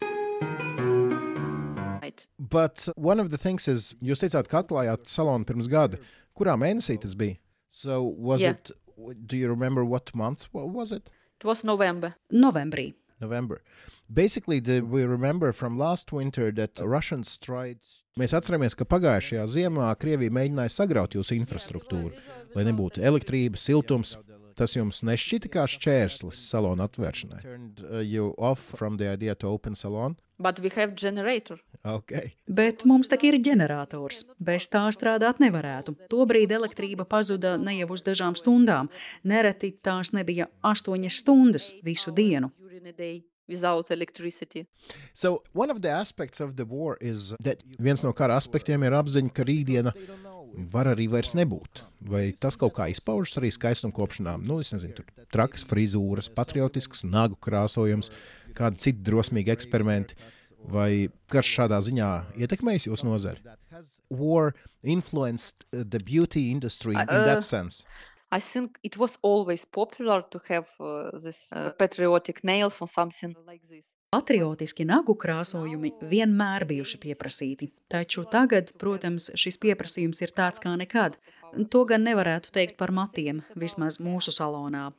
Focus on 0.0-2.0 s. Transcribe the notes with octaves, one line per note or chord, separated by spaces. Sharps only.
G#4
D#3
B4
B2
D#4
D2
G2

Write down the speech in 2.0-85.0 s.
But one of the things is, jūs teicāt, ka atklājāt salonu pirms gada. Kurā mēnesī tas bija? So was yeah. it, do you remember what month what was it? It was November. Novembrī. November. Basically, the, we remember from last winter that Russians tried. Mēs atceramies, ka pagājušajā ziemā Krievija mēģināja sagraut jūsu infrastruktūru, lai nebūtu elektrība, siltums. Tas jums nešķita kā šķērslis salona atvēršanai. Turned, uh, you off from the idea to open salon? But we have generator. Okay. Bet mums tā ir ģenerators. Bez tā strādāt nevarētu. Tobrīd elektrība pazuda ne jau uz dažām stundām. Nereti tās nebija astoņas stundas visu dienu. Without electricity. So one of the aspects of the war is that viens no kara aspektiem ir apziņa, ka rītdiena var arī vairs nebūt. Vai tas kaut kā izpaužas arī skaistumkopšanām? Nu, es nezinu, tur trakas frizūras, patriotisks nagu krāsojums, kādi citi drosmīgi eksperimenti. Vai karš šādā ziņā ietekmējis jūsu nozari? War influenced the beauty industry in that sense. I think it was always popular to have uh, this uh, patriotic nails or something like this. Patriotiski nagu krāsojumi vienmēr bijuši pieprasīti, taču tagad, protams, šis pieprasījums ir tāds kā nekad. To gan nevarētu teikt par matiem, vismaz mūsu salonā.